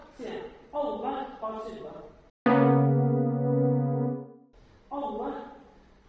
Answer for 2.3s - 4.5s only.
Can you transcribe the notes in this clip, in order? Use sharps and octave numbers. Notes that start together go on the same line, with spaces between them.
C#3 A#3 B3